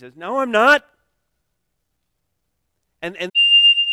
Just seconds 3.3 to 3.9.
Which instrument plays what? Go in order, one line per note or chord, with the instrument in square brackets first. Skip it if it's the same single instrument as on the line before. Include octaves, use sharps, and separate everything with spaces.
[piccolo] F7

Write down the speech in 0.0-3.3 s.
says, No, I'm not. And, and